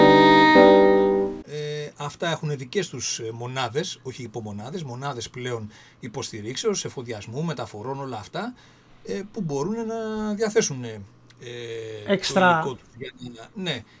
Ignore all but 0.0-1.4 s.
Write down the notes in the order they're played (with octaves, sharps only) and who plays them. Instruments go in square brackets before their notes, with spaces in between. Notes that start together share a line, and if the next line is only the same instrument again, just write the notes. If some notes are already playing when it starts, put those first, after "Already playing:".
Already playing: [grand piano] D3 G3 B3 [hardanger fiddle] D#4
[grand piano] G3 B3 D4